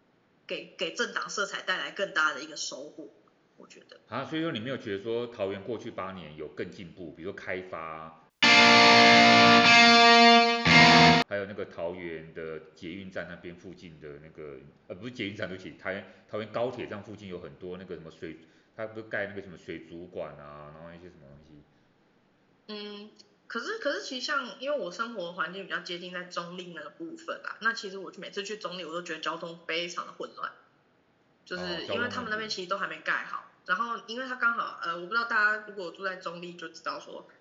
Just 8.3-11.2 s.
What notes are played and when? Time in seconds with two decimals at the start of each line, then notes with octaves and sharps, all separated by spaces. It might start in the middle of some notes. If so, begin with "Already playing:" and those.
8.44 A#3 D4
9.66 A#3
10.67 E2 A#3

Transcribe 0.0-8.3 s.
给给政党色彩带来更大的一个收获，我觉得。啊，所以说你没有觉得说桃园过去八年有更进步，比如说开发。